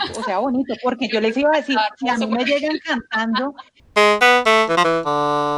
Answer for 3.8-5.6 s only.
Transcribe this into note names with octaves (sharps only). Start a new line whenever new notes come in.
G#3
B3
A3
E3
F3
E3
D3